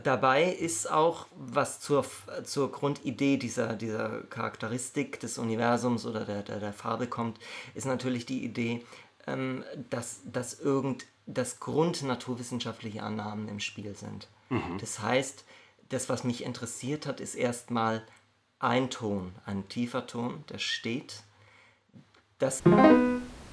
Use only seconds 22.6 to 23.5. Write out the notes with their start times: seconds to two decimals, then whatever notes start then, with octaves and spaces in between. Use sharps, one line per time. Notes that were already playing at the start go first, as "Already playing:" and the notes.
22.66 F3
22.72 G#3
22.78 C4
22.84 D#4
22.90 B3